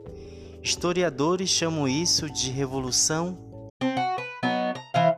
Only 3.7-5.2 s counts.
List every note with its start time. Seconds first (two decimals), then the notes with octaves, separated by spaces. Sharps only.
3.81 C4
3.97 F#4
4.18 B4
4.43 F#3 B3 D#4
4.75 A#5
4.94 E3 C5 F5